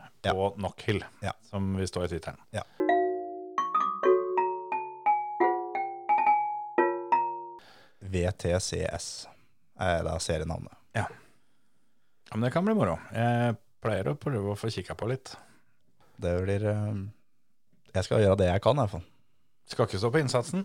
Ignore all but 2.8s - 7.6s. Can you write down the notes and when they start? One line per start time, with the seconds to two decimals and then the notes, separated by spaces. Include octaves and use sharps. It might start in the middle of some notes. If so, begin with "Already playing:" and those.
Already playing: D#4 F#4 A#4 C#5
2.89 F5
3.58 C#6
3.75 D#6
3.80 D6
4.03 F#4 A4 C#5 C#6
4.37 A#5
4.72 A5
5.06 G#5
5.40 F4 G#4 C5 F#5
5.75 G5
6.09 G#5
6.18 A5
6.27 G#5
6.78 F4 A#4 C#5 A5
7.12 A#5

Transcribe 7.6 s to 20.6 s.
VTCS er da serienavnet. Ja, ja. men det kan bli moro. Jeg pleier å prøve å få kikka på litt. Det blir eh, Jeg skal gjøre det jeg kan, i hvert fall. Skal ikke stå på innsatsen.